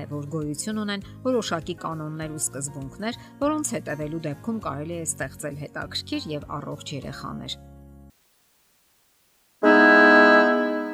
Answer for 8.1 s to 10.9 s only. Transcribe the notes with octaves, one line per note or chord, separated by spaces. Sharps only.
G#3 B3 D#4 E4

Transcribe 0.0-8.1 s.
է, որ գոյություն ունեն որոշակի կանոններ ու սկզբունքներ, որոնց հետևելու դեպքում կարելի է ստեղծել հետաքրքիր եւ առողջ երեխաներ։